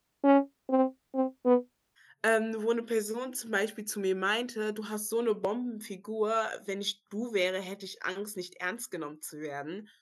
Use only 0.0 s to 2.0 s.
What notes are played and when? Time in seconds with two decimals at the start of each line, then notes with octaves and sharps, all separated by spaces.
0.24 C#4
0.69 C4
1.15 C4
1.45 B3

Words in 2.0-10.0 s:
ähm, wo eine Person zum Beispiel zu mir meinte, du hast so eine Bombenfigur, wenn ich du wäre, hätte ich Angst, nicht ernst genommen zu werden.